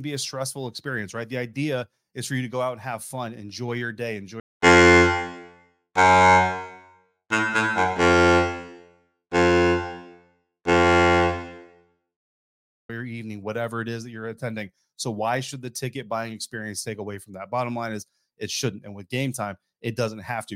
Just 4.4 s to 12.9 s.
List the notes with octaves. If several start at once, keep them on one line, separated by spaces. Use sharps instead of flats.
F2
F#2
A2
A2
F#2
F2
F2
F2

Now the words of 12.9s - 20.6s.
your evening, whatever it is that you're attending. So why should the ticket buying experience take away from that? Bottom line is it shouldn't. And with Game Time, it doesn't have to.